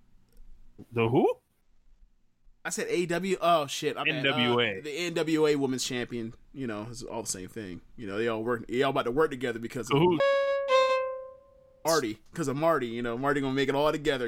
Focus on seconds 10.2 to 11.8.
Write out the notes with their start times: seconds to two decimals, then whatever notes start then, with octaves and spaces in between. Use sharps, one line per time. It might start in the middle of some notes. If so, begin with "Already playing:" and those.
Already playing: C#5
10.69 C5